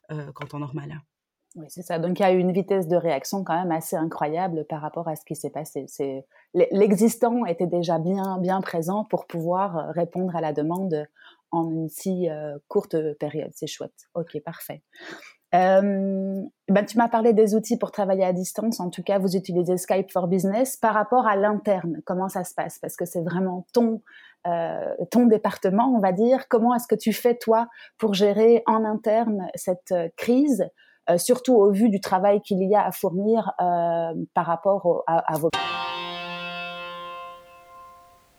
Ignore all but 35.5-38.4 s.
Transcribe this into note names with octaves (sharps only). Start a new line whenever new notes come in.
G4 C5 F5 A#5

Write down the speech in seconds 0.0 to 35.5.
euh, qu'en temps normal. Oui, c'est ça. Donc il y a eu une vitesse de réaction quand même assez incroyable par rapport à ce qui s'est passé. L'existant était déjà bien bien présent pour pouvoir euh, répondre à la demande en une si euh, courte période. C'est chouette. Ok, parfait. Euh, ben, tu m'as parlé des outils pour travailler à distance. En tout cas, vous utilisez Skype for Business. Par rapport à l'interne, comment ça se passe? Parce que c'est vraiment ton euh, ton département, on va dire. Comment est-ce que tu fais toi pour gérer en interne cette euh, crise, euh, surtout au vu du travail qu'il y a à fournir par rapport à, vos